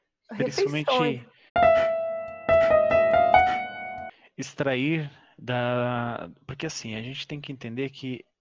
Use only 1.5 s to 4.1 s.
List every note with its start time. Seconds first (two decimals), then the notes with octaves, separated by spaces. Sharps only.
1.56 F5
1.63 E5
2.49 E5
2.70 D#5
2.91 E5
3.13 F5
3.34 F#5